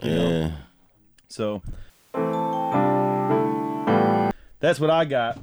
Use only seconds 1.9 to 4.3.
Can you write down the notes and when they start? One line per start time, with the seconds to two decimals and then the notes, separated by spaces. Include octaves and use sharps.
2.14 E3 A3 C4 A5
2.33 A5
2.53 G5
2.71 C3 G3 D4 F4 A5
3.29 D3 A3 E4
3.87 A2 E3 G3 B3 F4 G5